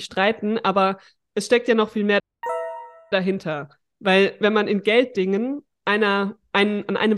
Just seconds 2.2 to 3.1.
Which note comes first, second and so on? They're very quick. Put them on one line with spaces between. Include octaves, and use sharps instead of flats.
A#5 B4 E5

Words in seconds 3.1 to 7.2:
dahinter. Weil wenn man in Gelddingen einer, einen, an einem